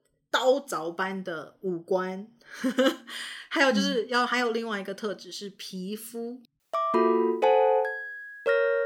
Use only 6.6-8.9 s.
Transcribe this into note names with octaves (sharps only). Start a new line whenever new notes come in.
E5 D6
A#3 F4 F#4 A4 B5
A4 C5 F#5 G#5 A5
G#6
A#4 C#5 F6 A#6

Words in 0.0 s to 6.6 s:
刀凿般的五官，呵呵，还有就是要、嗯、还有另外一个特质是皮肤。